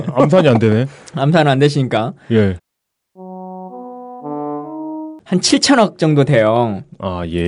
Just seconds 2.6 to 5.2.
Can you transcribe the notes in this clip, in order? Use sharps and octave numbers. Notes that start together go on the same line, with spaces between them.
F#3
B3
D3
D#4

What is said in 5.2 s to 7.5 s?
한 7천억 정도 돼요 아, 예.